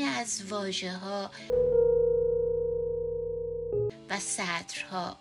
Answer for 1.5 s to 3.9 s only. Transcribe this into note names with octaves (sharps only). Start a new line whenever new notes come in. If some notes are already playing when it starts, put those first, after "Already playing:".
Already playing: G#1 F#2 D#3 A#3 G#4 A#4 B4
A#4
A#2 G#4